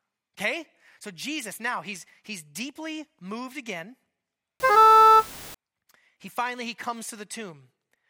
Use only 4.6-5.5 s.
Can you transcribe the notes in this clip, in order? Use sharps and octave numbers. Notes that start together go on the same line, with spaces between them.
C5
G#4
A4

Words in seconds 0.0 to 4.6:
Okay? So Jesus now he's he's deeply moved again.